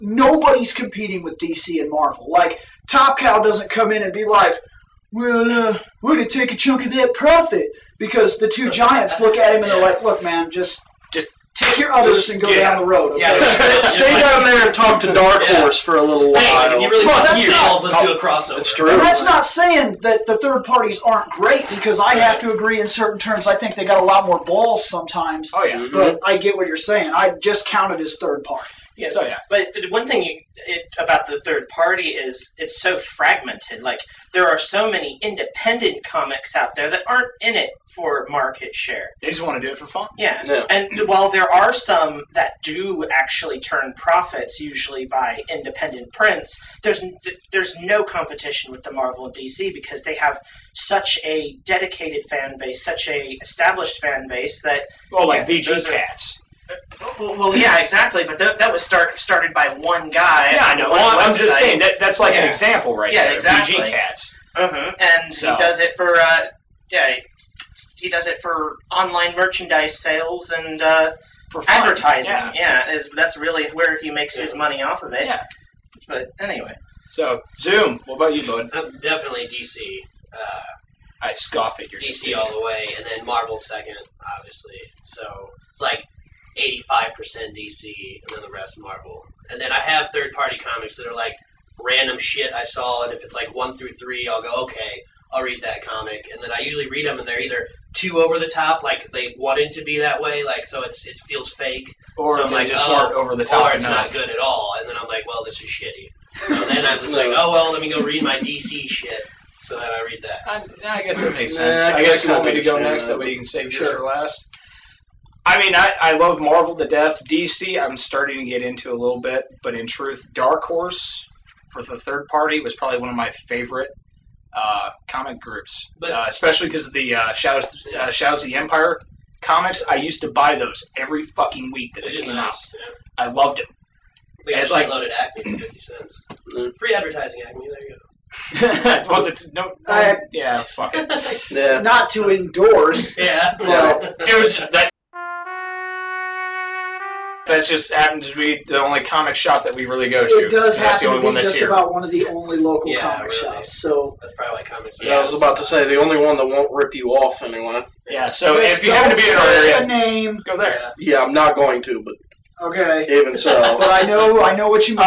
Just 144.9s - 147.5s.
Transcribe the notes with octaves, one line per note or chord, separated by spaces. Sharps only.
F4
F#4
G4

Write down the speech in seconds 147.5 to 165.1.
That's just happened to be the only comic shop that we really go to. it does That's the happen only to be just here. about one of the only local Yeah, comic really. shops. So That's probably why comics. are- Yeah, I was about to say the only one that won't rip you off anyway. Yeah, so Let's if you happen to be in our don't say a area, name. go there. Yeah. Yeah, I'm not going to, but Okay, even so, but I know I know what you mean.